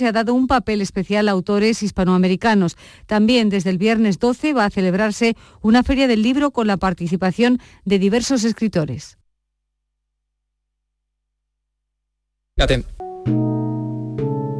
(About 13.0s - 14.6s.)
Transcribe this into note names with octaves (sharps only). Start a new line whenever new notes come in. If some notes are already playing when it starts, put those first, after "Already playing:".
Already playing: F#4
B2 A3 D#4
C#3 G#3 C#4 A4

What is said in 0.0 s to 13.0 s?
se ha dado un papel especial a autores hispanoamericanos. También desde el viernes 12 va a celebrarse una feria del libro con la participación de diversos escritores. Ja, den